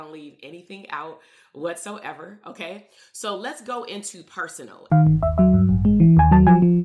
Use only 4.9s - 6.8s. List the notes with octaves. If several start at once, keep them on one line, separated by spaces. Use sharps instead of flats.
D#3 F5
G1
D#2 E5
F#3 E5
G2
A1
G#3
E3
D#2 G#5
F#3 A5
F3 G#5
F3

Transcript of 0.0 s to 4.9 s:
don't leave anything out whatsoever. Okay. So let's go into personal.